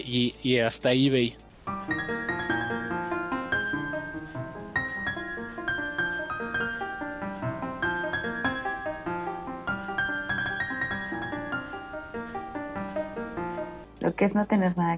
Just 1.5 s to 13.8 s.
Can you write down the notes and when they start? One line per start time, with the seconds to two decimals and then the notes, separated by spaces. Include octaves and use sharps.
1.67 G3 D6
1.88 D#3 A#6
1.98 G#6
2.09 A#3
2.29 F3 A#6
2.39 G#6
2.49 A#2 G6
2.61 G#6
2.70 A#3
2.90 F3
3.11 F4
3.32 C4
3.52 G#3 G6
3.73 D3
3.93 D#4
4.14 D#3
4.35 C3
4.55 G#3
4.76 C4 A#6
4.96 G3
5.07 G#6
5.16 F4
5.37 A#3
5.58 F4
5.68 G6
5.78 D4
5.98 F3 G6
6.19 D#4
6.30 D#6
6.40 A#3
6.54 G6
6.60 A#3 F6
6.81 G4
7.01 D4
7.22 G3
7.42 C3
7.62 C4
7.82 F3 G6
8.03 D#4
8.13 G#6
8.24 A#3
8.44 C4 G#6
8.65 G4
8.86 D#4
9.06 F3
9.27 G4
9.47 C4
9.67 G3 F6
9.88 G4
9.98 G6
10.09 D4
10.29 G3 G#6
10.38 G6
10.46 G4 G#6
10.60 A#6
10.70 C4
10.81 A#6
10.91 G3 G#6
11.12 A#2
11.22 G#6
11.32 D4
11.52 C4 F6
11.73 G4
11.93 D#4
12.14 A#3
12.35 G4
12.55 D4
12.76 G3
12.96 D#4
13.16 A#3
13.37 F3
13.57 D#4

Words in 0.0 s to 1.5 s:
y, hasta eBay.